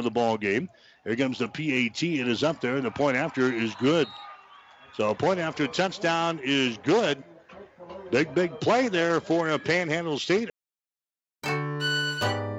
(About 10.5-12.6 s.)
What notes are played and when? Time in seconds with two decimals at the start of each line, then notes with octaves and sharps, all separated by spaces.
11.43 D3 F#4 A4 G5
11.81 F#6
12.21 G#2 G#3 B3 G4 D5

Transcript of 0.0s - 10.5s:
the ball game. Here comes the PAT. It is up there, and the point after is good. So point after touchdown is good. Big, big play there for a Panhandle State.